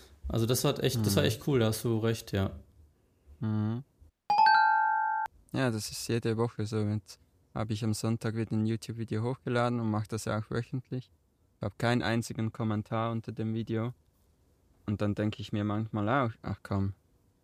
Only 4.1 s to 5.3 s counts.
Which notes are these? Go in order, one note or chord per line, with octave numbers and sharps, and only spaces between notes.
G#5
A5
G6
F6